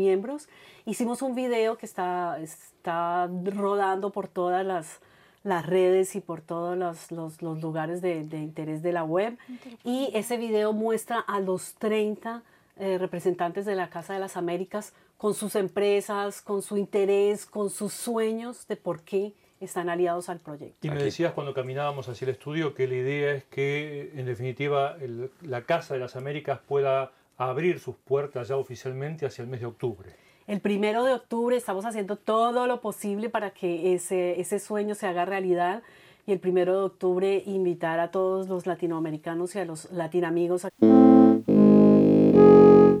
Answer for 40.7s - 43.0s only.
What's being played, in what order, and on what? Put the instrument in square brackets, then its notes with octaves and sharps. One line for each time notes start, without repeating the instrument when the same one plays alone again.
[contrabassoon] A2 [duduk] C4
[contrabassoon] G#1 [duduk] G#3
[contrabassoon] F#1 [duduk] G#4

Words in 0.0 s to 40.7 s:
miembros. Hicimos un video que está, está rodando por todas las, las redes y por todos los, los, los lugares de, de, interés de la web. Y ese video muestra a los 30 eh, representantes de la Casa de las Américas con sus empresas, con su interés, con sus sueños de por qué están aliados al proyecto. Y me decías cuando caminábamos hacia el estudio que la idea es que, en definitiva, el, la Casa de las Américas pueda abrir sus puertas ya oficialmente hacia el mes de octubre. El primero de octubre estamos haciendo todo lo posible para que ese, ese sueño se haga realidad. Y el primero de octubre invitar a todos los latinoamericanos y a los latinamigos a